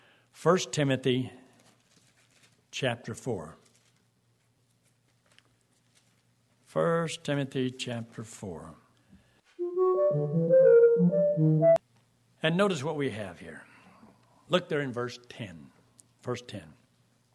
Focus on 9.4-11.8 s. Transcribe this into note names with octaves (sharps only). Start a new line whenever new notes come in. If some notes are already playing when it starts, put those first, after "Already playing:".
F4
F#4
D5
D3
E3
C5
A#4
A#4
F3
D5
D#3
E5